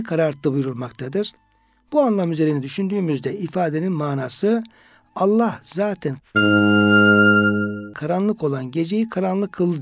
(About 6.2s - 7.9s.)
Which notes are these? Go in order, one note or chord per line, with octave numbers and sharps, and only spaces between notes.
G#2 F6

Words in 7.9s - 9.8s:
karanlık olan geceyi karanlık kıldı